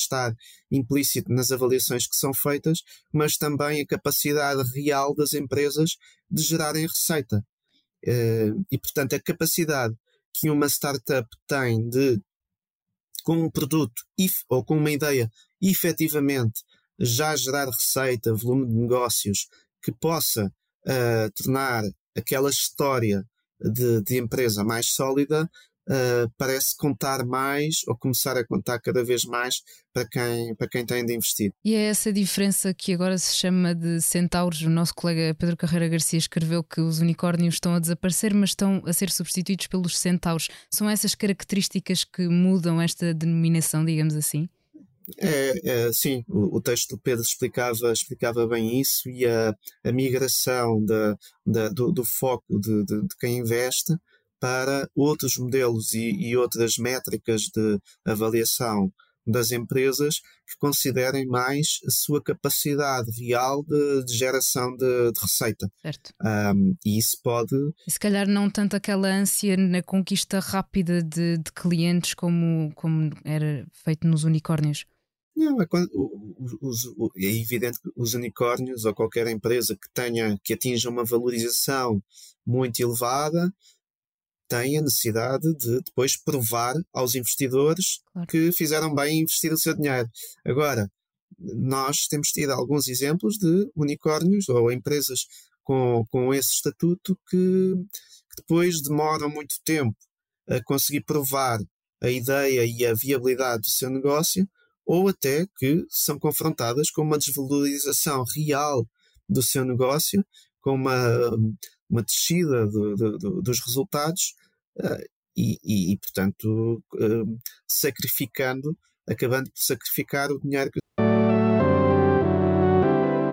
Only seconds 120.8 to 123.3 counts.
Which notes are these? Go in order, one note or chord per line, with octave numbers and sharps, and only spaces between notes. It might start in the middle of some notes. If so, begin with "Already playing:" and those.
A2 F#3 A3 D5
E5
F#2 D3 G3 C4 C5
G4
F#2 D3 F#3 E4
E4
F#4
D3 G3 C4 E4 G4
B4